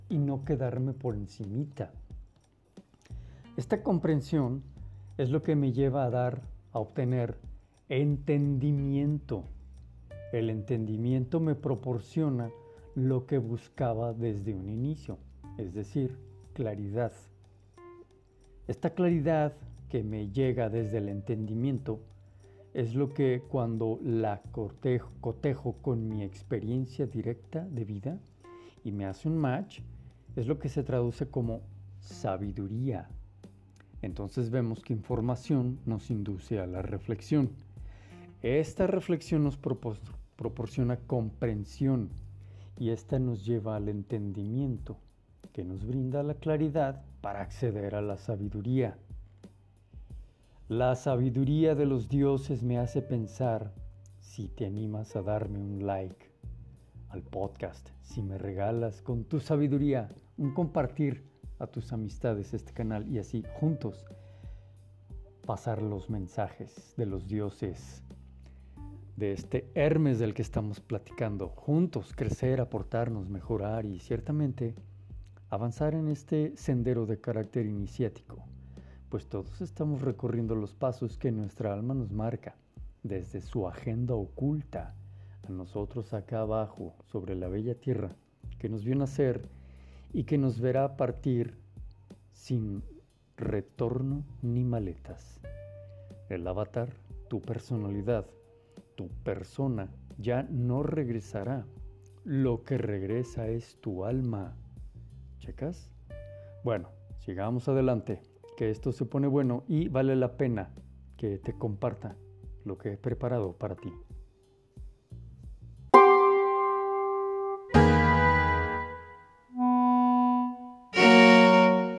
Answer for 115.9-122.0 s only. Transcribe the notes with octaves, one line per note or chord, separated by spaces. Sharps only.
G4 C6 D6
E2 D#3 A#3 G#4 B4
B3
F#3 A#3 F#4 A#4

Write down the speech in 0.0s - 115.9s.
y no quedarme por encimita. Esta comprensión es lo que me lleva a dar, a obtener entendimiento. El entendimiento me proporciona lo que buscaba desde un inicio, es decir, claridad. Esta claridad que me llega desde el entendimiento es lo que cuando la cotejo, con mi experiencia directa de vida y me hace un match, es lo que se traduce como sabiduría. Entonces vemos que información nos induce a la reflexión. Esta reflexión nos proporciona comprensión y esta nos lleva al entendimiento, que nos brinda la claridad para acceder a la sabiduría. La sabiduría de los dioses me hace pensar si te animas a darme un like al podcast, si me regalas con tu sabiduría un compartir a tus amistades este canal y así juntos pasar los mensajes de los dioses, de este Hermes del que estamos platicando, juntos crecer, aportarnos, mejorar y ciertamente avanzar en este sendero de carácter iniciático pues todos estamos recorriendo los pasos que nuestra alma nos marca, desde su agenda oculta a nosotros acá abajo, sobre la bella tierra, que nos vio nacer y que nos verá partir sin retorno ni maletas. El avatar, tu personalidad, tu persona, ya no regresará. Lo que regresa es tu alma. ¿Checas? Bueno, sigamos adelante que esto se pone bueno y vale la pena que te comparta lo que he preparado para ti.